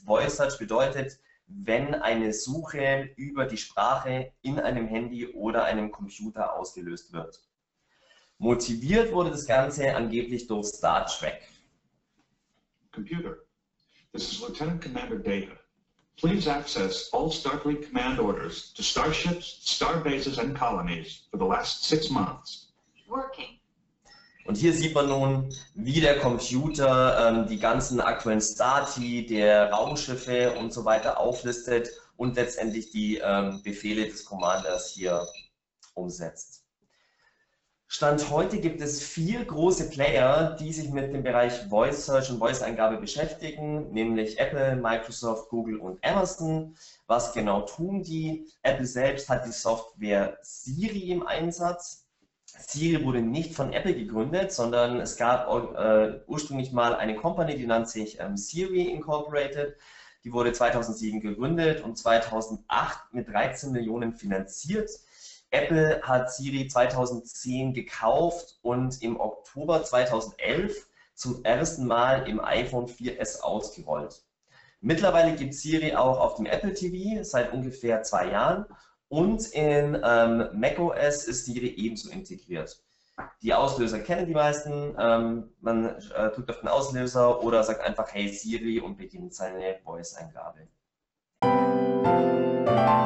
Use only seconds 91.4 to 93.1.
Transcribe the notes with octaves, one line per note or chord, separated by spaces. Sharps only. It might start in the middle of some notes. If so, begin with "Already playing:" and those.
C3 G3 B3 G5 B5
C3 F3 B3 F5 A5
B2 A3 D5 F5
E5 G5
A5 C6